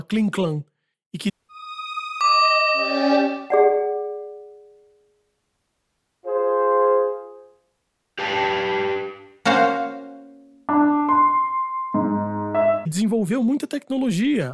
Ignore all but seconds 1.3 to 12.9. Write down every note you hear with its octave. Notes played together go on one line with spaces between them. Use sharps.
D#6
D#5 D6
C#4 G4 D5
G#4 D5 F#5
F4 G#4 C5
G4 B4 F5 A5
A#3 C#4 F#4 C5 F5
D4
C6
G#2
E5